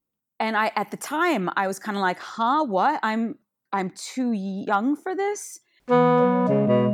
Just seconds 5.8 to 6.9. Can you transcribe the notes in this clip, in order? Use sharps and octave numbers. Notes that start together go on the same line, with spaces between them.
E3 B3
F#3
C#3 G#3
B2